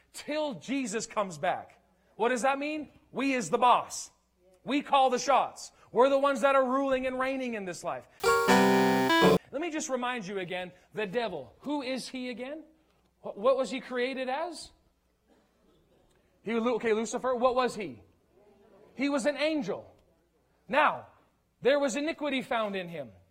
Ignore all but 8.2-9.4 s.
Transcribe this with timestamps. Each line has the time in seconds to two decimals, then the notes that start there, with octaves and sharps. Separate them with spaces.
8.24 G4 A#4 C#5
8.48 C3 G3 B3 B4
9.09 E4
9.22 F#2 D3 F3